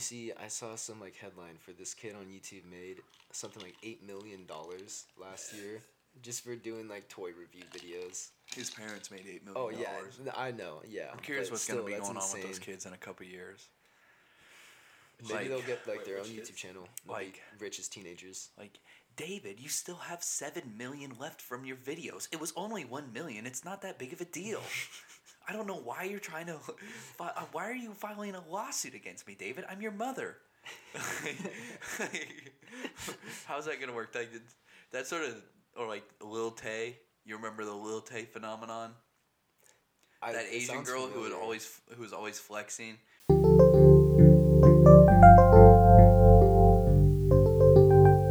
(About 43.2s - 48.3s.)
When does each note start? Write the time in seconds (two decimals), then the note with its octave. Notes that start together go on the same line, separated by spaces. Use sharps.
43.29 D2 D3 F3 G4
43.44 A4
43.59 C5
43.74 D2 D3 F3 G4
44.19 D2 D3 F3
44.63 D2 D3 F3 C5
44.86 D5
45.08 G1 G2 F3 G5
45.23 F5
45.38 C5
45.53 G1 G2 F3 A4
45.97 G1 G2 F3
46.41 G1 G2 F3 G4
46.87 A1 G2 D3
47.31 A1 G2 D3 C5
47.46 A4
47.61 C5
47.76 A1 G2 D3 G4
47.91 G5
48.05 G5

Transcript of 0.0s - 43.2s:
see? I saw some like headline for this kid on YouTube made something like eight million dollars last year just for doing like toy review videos. His parents made eight million Oh dollars. yeah, I know. Yeah, I'm curious what's still, gonna be that's going on with those kids in a couple years. Maybe Like- they'll get like Wait, their own YouTube kids? channel. Like- rich as teenagers. Like, David, you still have seven million left from your videos. It was only one million. It's not that big of a deal. I don't know why you're trying to. Uh, why are you filing a lawsuit against me, David? I'm your mother. How's that gonna work? Like, that sort of, or like Lil Tay. You remember the Lil Tay phenomenon? I, that Asian girl who would always who was always flexing